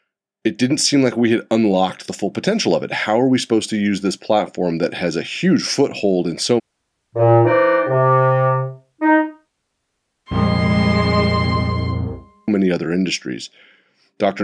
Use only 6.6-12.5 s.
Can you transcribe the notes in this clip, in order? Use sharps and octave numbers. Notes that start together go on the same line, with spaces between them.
A#2
E3 D#4 B4 C5 D5
C3
D#4
C2 F2 A#2 F3 G3 G#3 C6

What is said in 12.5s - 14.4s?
many other industries? Dr.